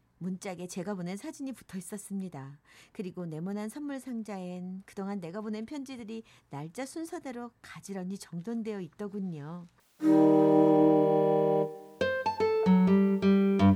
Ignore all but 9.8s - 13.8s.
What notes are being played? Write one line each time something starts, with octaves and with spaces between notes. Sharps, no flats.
D#3 G3 D#4
C5
A5
A4
F#3
G3
G3
G2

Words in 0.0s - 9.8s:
문짝에 제가 보낸 사진이 붙어 있었습니다. 그리고 네모난 선물 상자엔 그동안 내가 보낸 편지들이 날짜 순서대로 가지런히 정돈되어 있더군요.